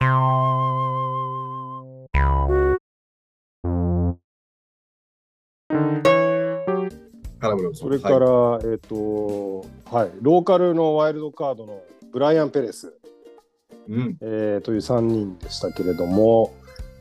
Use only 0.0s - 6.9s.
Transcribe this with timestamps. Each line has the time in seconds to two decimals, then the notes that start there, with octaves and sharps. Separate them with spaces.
0.01 C3 C6
2.14 C#2 B5
2.48 F#4
3.64 F2
5.70 D3 D#3 D#4
6.05 E3 C#5
6.67 F#3 G4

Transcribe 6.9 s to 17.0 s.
カラムロそれから、えっ、と、はい、ローカルのワイルドカードのブライアン・ペレス、うん。えーという3人でしたけれども、